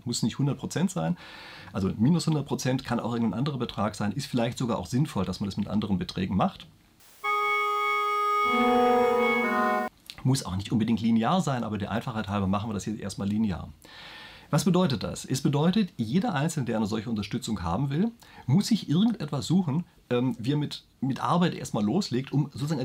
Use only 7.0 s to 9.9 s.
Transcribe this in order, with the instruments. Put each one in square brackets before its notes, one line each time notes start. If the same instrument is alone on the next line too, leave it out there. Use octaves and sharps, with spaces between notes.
[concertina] G#4 C#6
[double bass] A#3 B3
[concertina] G#3 F#4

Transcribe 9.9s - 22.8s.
Muss auch nicht unbedingt linear sein, aber der Einfachheit halber machen wir das jetzt erstmal linear. Was bedeutet das? Es bedeutet, jeder Einzelne, der eine solche Unterstützung haben will, muss sich irgendetwas suchen, ähm, wie er mit, mit Arbeit erstmal loslegt, um sozusagen an